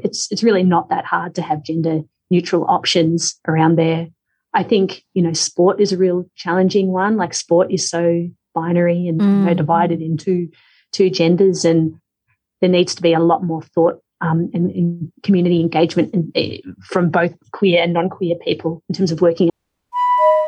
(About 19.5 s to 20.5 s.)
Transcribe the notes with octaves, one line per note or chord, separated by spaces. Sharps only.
B5
D#5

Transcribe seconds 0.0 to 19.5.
it's, it's really not that hard to have gender neutral options around there. I think, you know, sport is a real challenging one. Like sport is so binary and mm. you know, divided into two genders and there needs to be a lot more thought um, and, and, community engagement in, uh, from both queer and non-queer people in terms of working